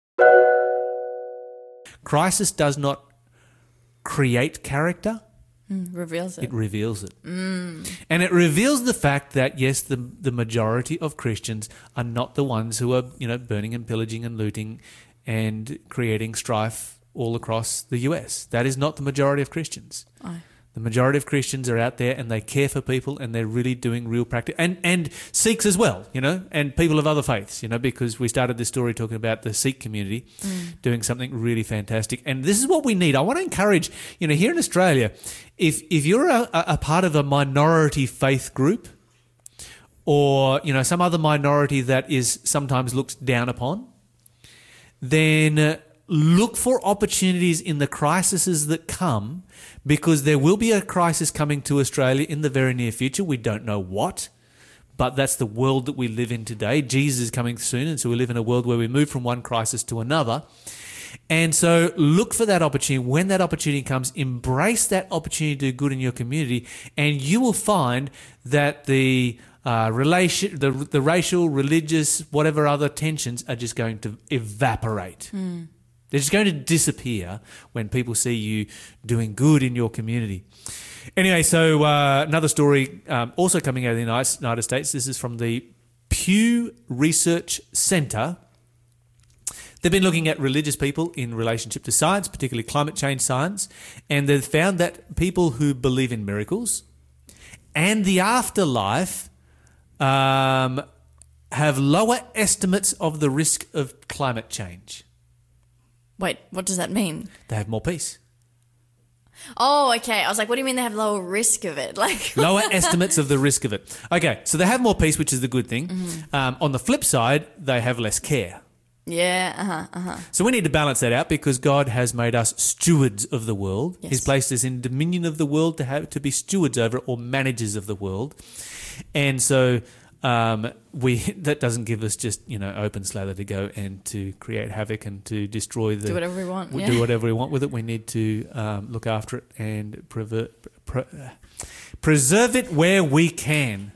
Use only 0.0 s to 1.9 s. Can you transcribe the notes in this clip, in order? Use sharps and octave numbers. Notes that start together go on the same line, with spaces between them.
F#4 B4 C#5 D#5 F#5 F#6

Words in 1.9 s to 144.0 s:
Crisis does not create character; mm, Reveals it. it reveals it, mm. and it reveals the fact that yes, the the majority of Christians are not the ones who are you know burning and pillaging and looting and creating strife all across the U.S. That is not the majority of Christians. Aye. The majority of Christians are out there and they care for people and they're really doing real practice and and Sikhs as well, you know, and people of other faiths, you know, because we started this story talking about the Sikh community doing something really fantastic. And this is what we need. I want to encourage, you know, here in Australia, if if you're a, a a part of a minority faith group or, you know, some other minority that is sometimes looked down upon, then uh, look for opportunities in the crises that come because there will be a crisis coming to Australia in the very near future. We don't know what, but that's the world that we live in today. Jesus is coming soon, and so we live in a world where we move from one crisis to another. And so look for that opportunity. When that opportunity comes, embrace that opportunity to do good in your community, and you will find that the uh, relation, the, the racial, religious, whatever other tensions are just going to evaporate. They're just going to disappear when people see you doing good in your community. Anyway, so uh, another story um, also coming out of the United States. This is from the Pew Research Center. They've been looking at religious people in relationship to science, particularly climate change science, and they've found that people who believe in miracles and the afterlife um, have lower estimates of the risk of climate change. Wait, what does that mean? They have more peace. Oh, okay. I was like, what do you mean they have lower risk of it? Like, lower estimates of the risk of it. Okay, so they have more peace, which is the good thing. Um, on the flip side, they have less care. yeah, uh huh, uh huh. So we need to balance that out because God has made us stewards of the world. Yes. He's placed us in dominion of the world to have to be stewards over it or managers of the world. And so um, we that doesn't give us just you know open slather to go and to create havoc and to destroy the Do whatever we want. we yeah. do whatever we want with it. We need to um, look after it and prever- pre- uh, preserve it where we can.